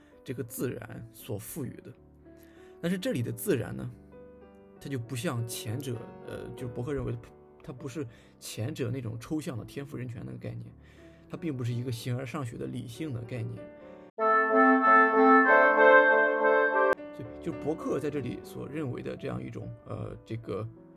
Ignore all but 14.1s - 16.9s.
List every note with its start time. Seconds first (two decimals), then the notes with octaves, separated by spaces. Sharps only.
14.19 A3 C4 A4
14.50 A3 C4 A4
14.82 A3 C4 A4
15.13 A3 C4 A4
15.46 A3 D4 A4 C5
15.77 A3 D4 A4 C5
16.07 A3 D4 A4 C5
16.40 A3 D4 A4 C5
16.71 A3 D4 G4 C5